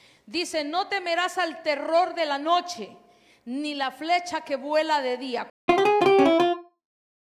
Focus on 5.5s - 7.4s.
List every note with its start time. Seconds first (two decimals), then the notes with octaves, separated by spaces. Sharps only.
5.69 F4
5.78 G4
5.85 G#4
6.01 F4
6.06 G4
6.19 C#4
6.25 E4
6.40 F4